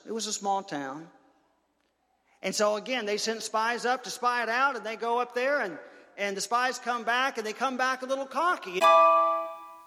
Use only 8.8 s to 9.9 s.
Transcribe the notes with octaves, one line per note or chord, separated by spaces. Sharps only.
E4 G#5 B5 D6